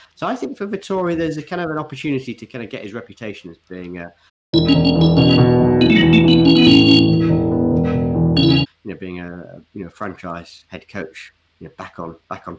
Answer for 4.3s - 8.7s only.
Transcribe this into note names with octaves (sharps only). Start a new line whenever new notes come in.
E1 E4
C#4
E1
C#4
E2
E4
B2 C#4
B2
B1
E3 B3
A3
F#3
E2
A3
E3 B3
E3 C#4
B3
A2 C#4
E3
E1
E1
B3
E1
B2
E2
C#3 C#4
E4
C#4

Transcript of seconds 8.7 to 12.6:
you know being a you know franchise head coach you know back on back on